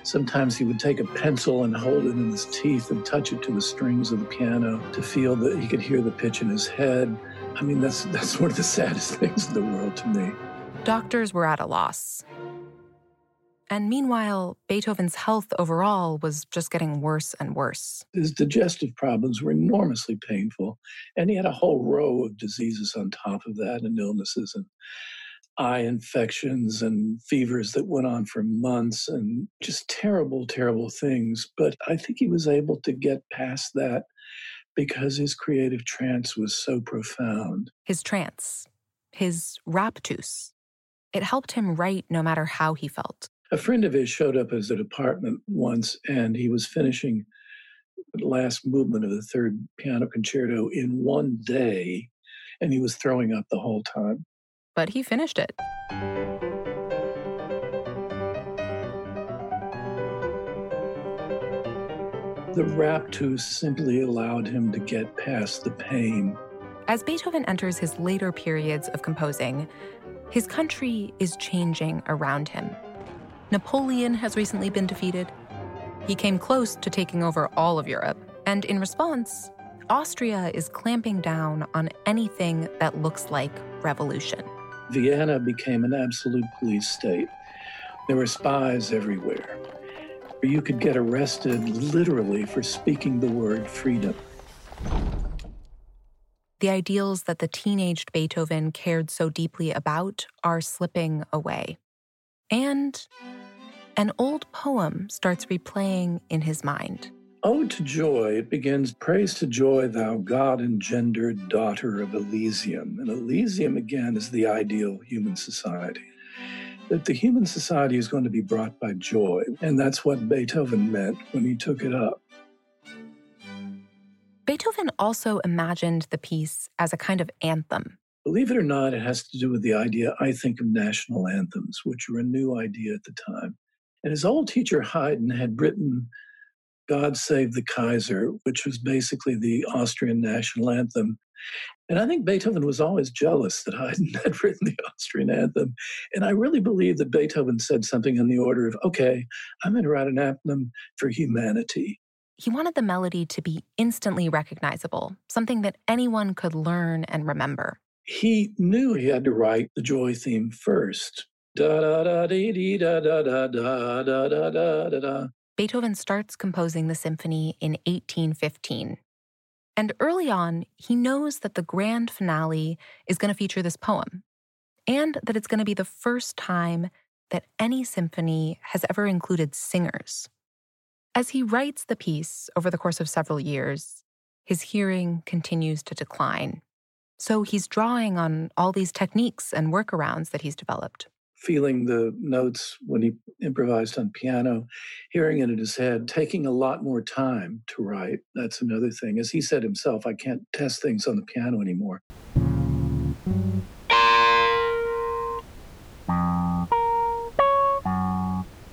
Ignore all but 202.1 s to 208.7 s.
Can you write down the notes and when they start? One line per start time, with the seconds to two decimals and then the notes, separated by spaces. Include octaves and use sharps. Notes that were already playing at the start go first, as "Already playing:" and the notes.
202.36 D2 A#2 C#3 F3
203.26 G2 F#3
203.91 A#4 C6
206.08 F2
206.72 A#4
207.39 C#5
207.85 F#2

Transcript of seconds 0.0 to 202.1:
Sometimes he would take a pencil and hold it in his teeth and touch it to the strings of the piano to feel that he could hear the pitch in his head. I mean, that's, that's one of the saddest things in the world to me. Doctors were at a loss. And meanwhile, Beethoven's health overall was just getting worse and worse. His digestive problems were enormously painful, and he had a whole row of diseases on top of that and illnesses and eye infections and fevers that went on for months and just terrible, terrible things. But I think he was able to get past that because his creative trance was so profound. His trance, his raptus, it helped him write no matter how he felt. A friend of his showed up at his apartment once and he was finishing the last movement of the third piano concerto in one day and he was throwing up the whole time but he finished it. The raptus simply allowed him to get past the pain. As Beethoven enters his later periods of composing, his country is changing around him. Napoleon has recently been defeated. He came close to taking over all of Europe, and in response, Austria is clamping down on anything that looks like revolution. Vienna became an absolute police state. There were spies everywhere. You could get arrested literally for speaking the word freedom. The ideals that the teenaged Beethoven cared so deeply about are slipping away. And an old poem starts replaying in his mind. Ode to Joy it begins Praise to Joy, thou God engendered daughter of Elysium. And Elysium, again, is the ideal human society. That the human society is going to be brought by joy. And that's what Beethoven meant when he took it up. Beethoven also imagined the piece as a kind of anthem. Believe it or not, it has to do with the idea, I think, of national anthems, which were a new idea at the time. And his old teacher, Haydn, had written God Save the Kaiser, which was basically the Austrian national anthem. And I think Beethoven was always jealous that Haydn had written the Austrian anthem. And I really believe that Beethoven said something in the order of, okay, I'm going to write an anthem for humanity. He wanted the melody to be instantly recognizable, something that anyone could learn and remember. He knew he had to write the joy theme first. Da da da dee dee da da da da da da da da. Beethoven starts composing the symphony in 1815. And early on, he knows that the grand finale is going to feature this poem, and that it's going to be the first time that any symphony has ever included singers. As he writes the piece over the course of several years, his hearing continues to decline. So he's drawing on all these techniques and workarounds that he's developed feeling the notes when he improvised on piano, hearing it in his head, taking a lot more time to write. That's another thing. As he said himself, I can't test things on the piano anymore.